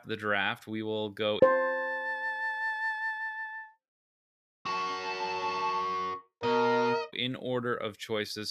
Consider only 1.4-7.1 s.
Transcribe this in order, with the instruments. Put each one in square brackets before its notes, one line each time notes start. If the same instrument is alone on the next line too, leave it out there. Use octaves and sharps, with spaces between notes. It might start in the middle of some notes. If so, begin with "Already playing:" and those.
[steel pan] C5 [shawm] A5
[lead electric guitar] F#4 A#4 [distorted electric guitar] A5
[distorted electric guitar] B2 [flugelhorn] A#4 [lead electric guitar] D#5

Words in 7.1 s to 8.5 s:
in order of choices.